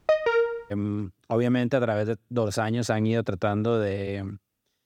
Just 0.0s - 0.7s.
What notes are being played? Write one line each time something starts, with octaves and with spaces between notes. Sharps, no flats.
D#5
A#4